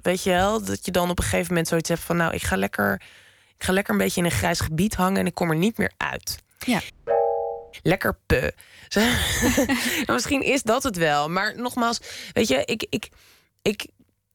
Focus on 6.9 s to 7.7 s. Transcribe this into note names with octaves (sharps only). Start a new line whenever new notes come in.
A#4 C#5 D5 E5 G5 G#5